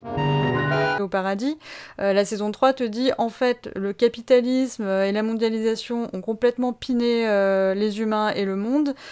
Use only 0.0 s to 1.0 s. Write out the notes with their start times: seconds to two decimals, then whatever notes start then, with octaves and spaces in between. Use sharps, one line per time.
0.03 E2 G2 C3 A#3
0.17 D3 A#5
0.42 B2 A#6
0.54 D3 D4 C6 F#6 A#6
0.71 G#4 B4 E5 G5 F6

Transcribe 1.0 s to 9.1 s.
au paradis. Euh, la saison 3 te dit en fait le capitalisme euh, et la mondialisation ont complètement piné euh, les humains et le monde,